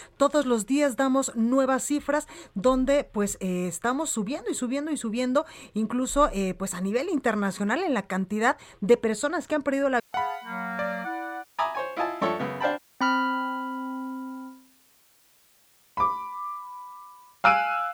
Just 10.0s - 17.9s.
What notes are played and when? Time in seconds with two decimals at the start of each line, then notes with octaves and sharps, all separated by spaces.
10.14 G#4 F5 F#5 A5 B5
10.44 F#3 A#3
10.79 D5
11.04 E4 F#5
11.58 E5 G#5 A#5 B5 D6 D#6
11.75 C5 C#5 G#5
11.96 E4 F4 D#5 G#5 A5
12.21 G2 F3 D4 A4 C#5 E5
12.39 F#2 C#3 B3
12.60 D4 C5 F5 G5 A5 B5
13.01 C4 B5 F6
15.97 B5 D6
17.44 F5 G#5 E6 F#6 D7 D#7